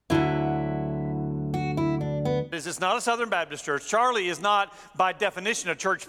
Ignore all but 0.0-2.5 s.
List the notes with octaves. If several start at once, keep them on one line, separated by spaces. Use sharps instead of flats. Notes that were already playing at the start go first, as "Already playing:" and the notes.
D2 D3 F#3 E4
F#4
E4
D4
B3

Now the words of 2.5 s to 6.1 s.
is, it's not a Southern Baptist church. Charlie is not, by definition, a church